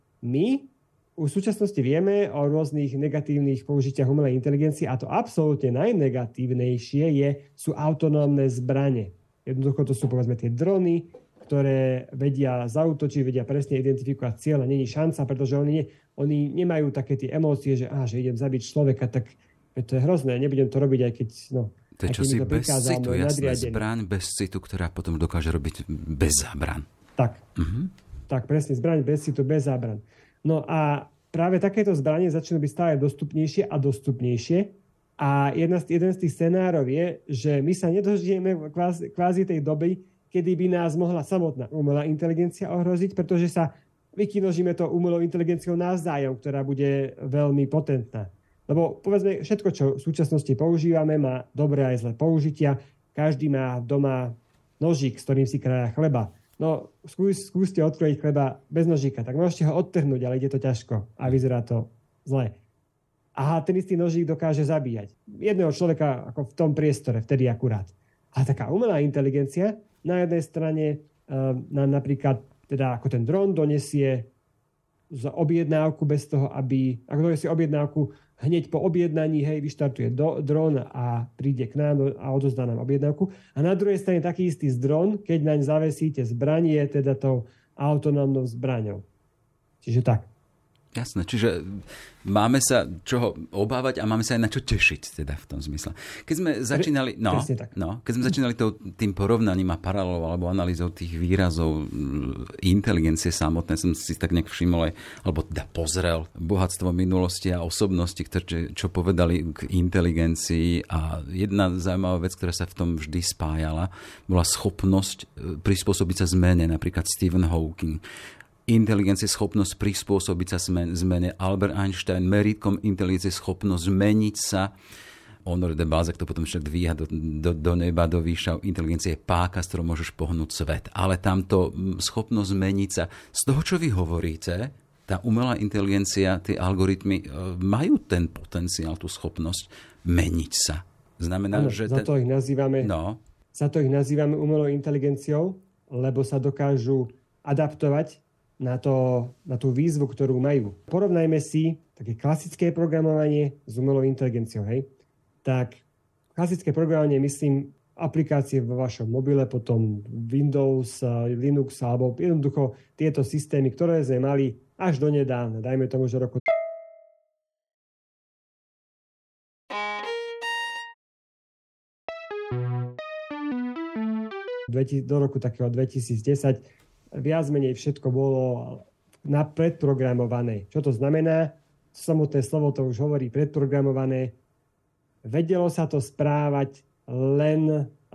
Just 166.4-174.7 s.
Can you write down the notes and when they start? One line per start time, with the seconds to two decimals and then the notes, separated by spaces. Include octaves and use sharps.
166.46 D#5 E5 C7
169.70 G#3
170.05 A#4
170.42 A#5
172.08 E5
172.31 G#4
172.51 B2
172.99 D#5
173.31 D4
173.51 B3
173.76 E4
173.96 A3
174.31 G4
174.48 B4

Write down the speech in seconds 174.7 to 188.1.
2000, do roku takého 2010, viac menej všetko bolo na predprogramované. Čo to znamená? Samotné slovo to už hovorí predprogramované vedelo sa to správať len e,